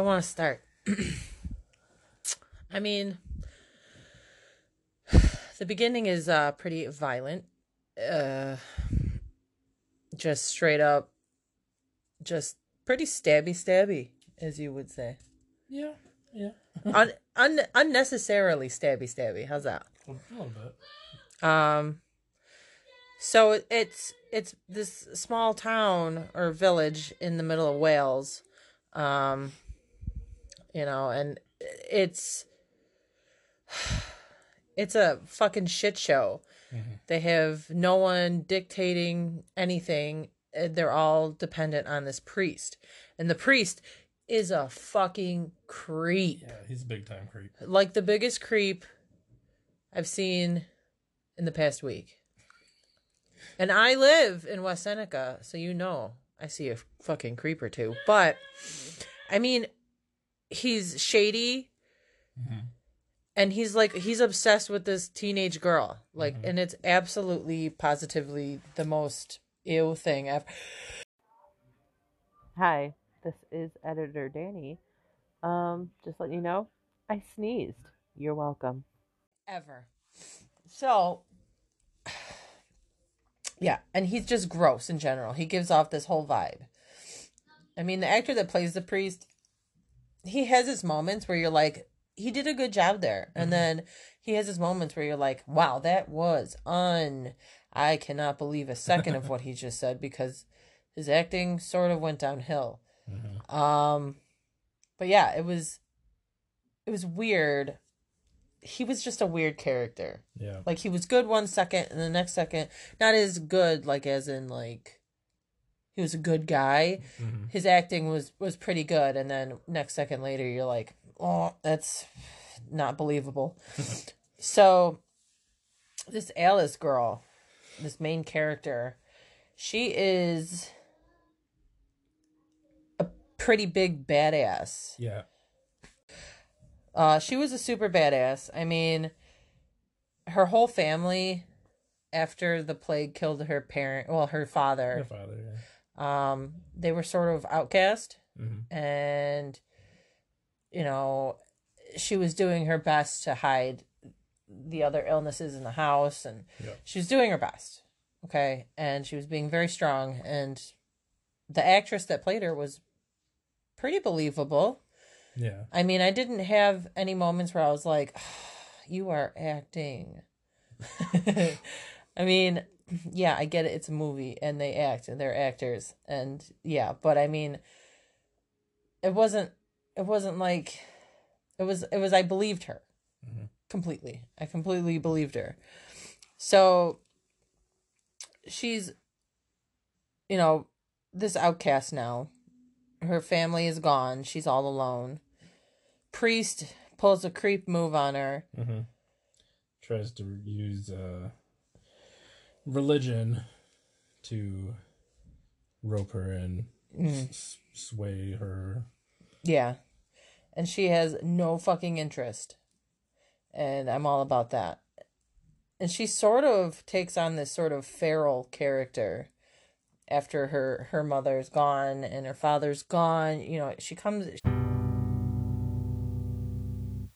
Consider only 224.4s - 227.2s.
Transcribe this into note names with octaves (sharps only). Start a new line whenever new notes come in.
C2 G2 B2 G3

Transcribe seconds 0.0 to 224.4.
want to start? I mean, the beginning is uh pretty violent. Uh just straight up just pretty stabby stabby as you would say. Yeah, yeah. un, un, unnecessarily stabby stabby. How's that? A little bit. Um so it's it's this small town or village in the middle of Wales. Um you know, and it's it's a fucking shit show. They have no one dictating anything. Uh, They're all dependent on this priest. And the priest is a fucking creep. Yeah, he's a big time creep. Like the biggest creep I've seen in the past week. And I live in West Seneca, so you know I see a fucking creep or two. But I mean, he's shady and he's like he's obsessed with this teenage girl like and it's absolutely positively the most ew thing ever. Hi this is editor danny. Um just letting you know i sneezed. You're welcome. Ever. So yeah and he's just gross in general. He gives off this whole vibe. I mean the actor that plays the priest he has his moments where you're like he did a good job there. And then he has his moments where you're like wow that was un i cannot believe a second of what he just said because his acting sort of went downhill. Um but yeah it was it was weird. He was just a weird character. Yeah. like he was good one second and the next second not as good like as in like he was a good guy. Mhm. his acting was was pretty good. And then next second later you're like oh that's not believable so this alice girl this main character she is a pretty big badass Yeah. uh, she was a super badass. I mean, her whole family, after the plague killed her parent, well, her father. Her father, yeah. um, they were sort of outcast, Mhm. and you know, she was doing her best to hide the other illnesses in the house, and Yeah. she was doing her best. Okay, and she was being very strong, and the actress that played her was pretty believable. Yeah. I mean, I didn't have any moments where I was like, ah, you are acting. I mean, yeah, I get it. It's a movie and they act and they're actors. And yeah, but I mean, it wasn't, it wasn't like, it was, it was, I believed her completely. I completely believed her. So she's, you know, this outcast now. Her family is gone. She's all alone. Priest pulls a creep move on her. hmm Tries to use uh, religion to rope her and s- sway her. Yeah. And she has no fucking interest. And I'm all about that. And she sort of takes on this sort of feral character after her her mother's gone and her father's gone. You know she comes